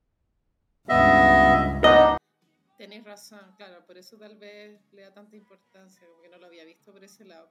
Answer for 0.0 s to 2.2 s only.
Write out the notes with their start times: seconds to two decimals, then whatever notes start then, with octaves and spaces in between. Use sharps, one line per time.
0.89 C#2 G2 B3 D#5 E5
1.84 B3 D4 D#4 D#5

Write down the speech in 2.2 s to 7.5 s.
Tenéis razón, claro, por eso tal vez le da tanta importancia, como que no lo había visto por ese lado.